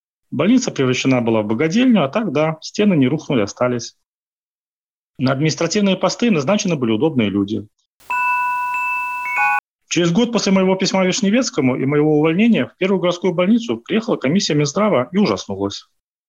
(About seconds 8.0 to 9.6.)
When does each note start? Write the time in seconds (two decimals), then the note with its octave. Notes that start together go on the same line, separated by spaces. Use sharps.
8.10 B5 F#6 E7
8.74 E7
9.25 C#7
9.36 G#5 C#6 F#6 D#7